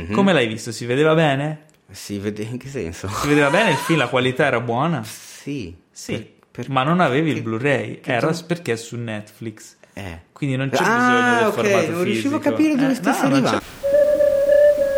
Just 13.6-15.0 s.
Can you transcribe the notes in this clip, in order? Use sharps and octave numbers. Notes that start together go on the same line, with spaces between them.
C#5
D5
C#5
D5
C#5
D5
C#5